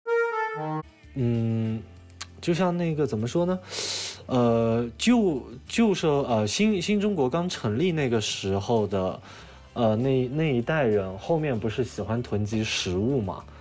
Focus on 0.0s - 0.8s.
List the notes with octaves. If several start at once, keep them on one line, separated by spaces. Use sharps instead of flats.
A#4
A4
D#3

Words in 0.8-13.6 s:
嗯，就像那个怎么说呢？呃，就就是呃，新新中国刚成立那个时候的，呃，那那一代人后面不是喜欢囤积食物嘛？